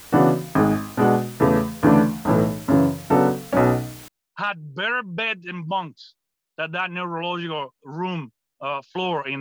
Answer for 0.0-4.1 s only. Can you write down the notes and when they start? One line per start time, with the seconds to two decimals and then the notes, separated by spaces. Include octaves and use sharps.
0.12 C#3 E3 B3 D4 F#4
0.55 G#1 G#2 G#3
0.97 B2 G#3 D4 F#4
1.40 E2 C#3 E3 A3
1.83 D2 C#3 E3 A3 D4
2.25 B1 A2 E3
2.68 F#2 C#3 E3
3.10 C#3 F#3 B3 D4 A4
3.53 B1 B2 F#3 C#4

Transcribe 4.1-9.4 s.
had better beds and bunks that that neurological room uh, floor in